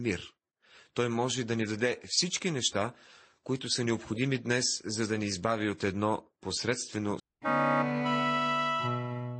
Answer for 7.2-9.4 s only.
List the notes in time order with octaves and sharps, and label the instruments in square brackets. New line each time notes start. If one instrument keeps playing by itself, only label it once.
[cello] D3 B3 [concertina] C#4 D#4
[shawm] E5 [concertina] B5
[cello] B2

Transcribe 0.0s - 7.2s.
мир. Той може да ни даде всички неща, които са необходими днес, за да ни избави от едно посредствено